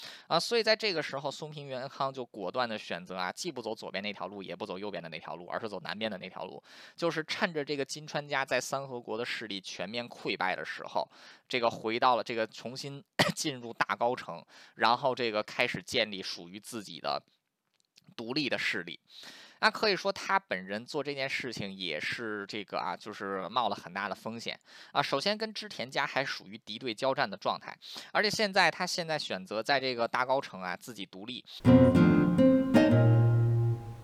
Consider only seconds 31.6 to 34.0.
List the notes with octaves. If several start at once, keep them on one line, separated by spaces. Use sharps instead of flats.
F2 B2 F3 C4
D2 D#3 F3 D4
C4
A#3 D#4 C#5 D#5 G5 A5
A#2